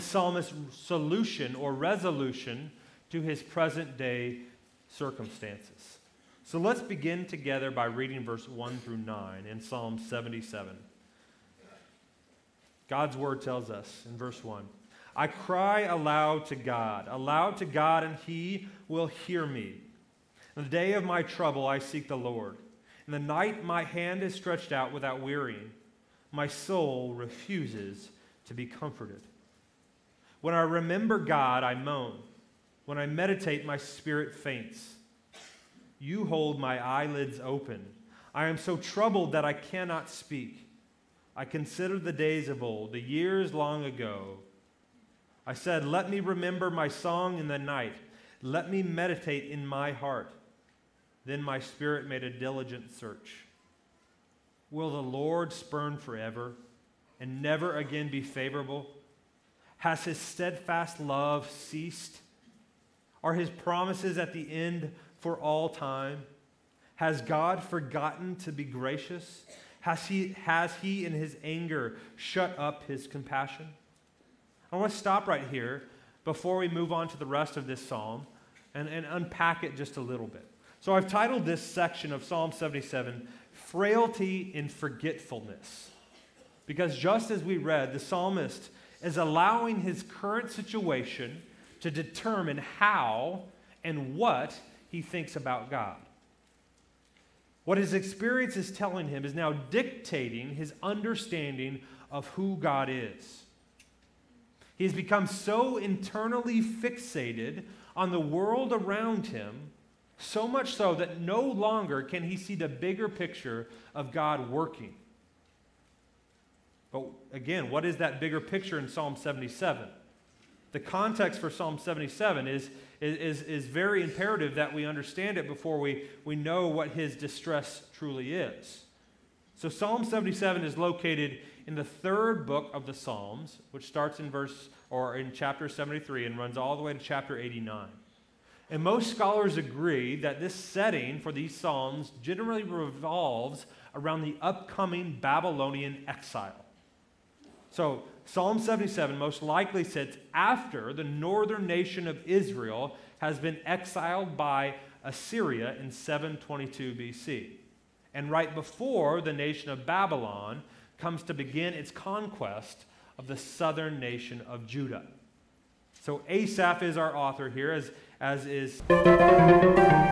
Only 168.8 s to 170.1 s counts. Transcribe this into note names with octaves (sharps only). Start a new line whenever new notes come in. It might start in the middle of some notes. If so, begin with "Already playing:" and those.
F3 D5
F3 E5
F3 F5
F#3
E3
F3
F#3
G3 G5
D#3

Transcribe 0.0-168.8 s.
psalmist's solution or resolution to his present day circumstances. So let's begin together by reading verse 1 through 9 in Psalm 77. God's word tells us in verse 1 I cry aloud to God, aloud to God, and he will hear me. In the day of my trouble, I seek the Lord. In the night, my hand is stretched out without wearying. My soul refuses to be comforted. When I remember God, I moan. When I meditate, my spirit faints. You hold my eyelids open. I am so troubled that I cannot speak. I consider the days of old, the years long ago. I said, Let me remember my song in the night. Let me meditate in my heart. Then my spirit made a diligent search. Will the Lord spurn forever and never again be favorable? Has his steadfast love ceased? Are his promises at the end for all time? Has God forgotten to be gracious? Has he, has he in his anger shut up his compassion? I want to stop right here before we move on to the rest of this psalm and, and unpack it just a little bit. So I've titled this section of Psalm 77, Frailty in Forgetfulness. Because just as we read, the psalmist is allowing his current situation to determine how and what he thinks about God. What his experience is telling him is now dictating his understanding of who God is. He has become so internally fixated on the world around him, so much so that no longer can he see the bigger picture of God working. But again, what is that bigger picture in Psalm 77? The context for Psalm 77 is, is, is very imperative that we understand it before we, we know what his distress truly is. So, Psalm 77 is located in the third book of the Psalms, which starts in verse or in chapter 73 and runs all the way to chapter 89. And most scholars agree that this setting for these Psalms generally revolves around the upcoming Babylonian exile. So, Psalm 77 most likely sits after the northern nation of Israel has been exiled by Assyria in 722 BC, and right before the nation of Babylon comes to begin its conquest of the southern nation of Judah. So, Asaph is our author here, as, as is